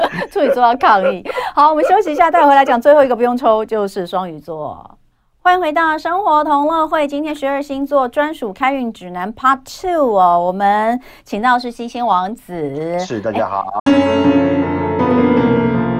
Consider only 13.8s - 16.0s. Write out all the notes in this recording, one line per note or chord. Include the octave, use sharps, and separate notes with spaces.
F#2 C#4
A3
F3 C#4
D3
F#2
A3
F3 B3
B3
D3 A#3
C2 A#3
A3
F3